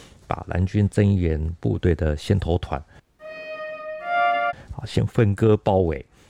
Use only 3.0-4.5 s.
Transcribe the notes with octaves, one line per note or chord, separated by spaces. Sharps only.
D#5
D5 F5